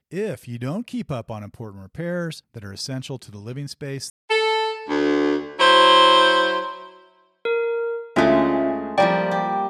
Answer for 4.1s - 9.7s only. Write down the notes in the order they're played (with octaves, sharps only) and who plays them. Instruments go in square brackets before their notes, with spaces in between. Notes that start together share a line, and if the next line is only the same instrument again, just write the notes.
[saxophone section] A4
D2
F#3 E4 C5
[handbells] A#4
[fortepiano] D2 [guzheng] G#3 A3 [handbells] C#4 F4 E5
[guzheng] F3 G3 A#3 [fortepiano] D5 [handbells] G5
[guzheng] G4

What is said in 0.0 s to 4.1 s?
If you don't keep up on important repairs that are essential to the living space,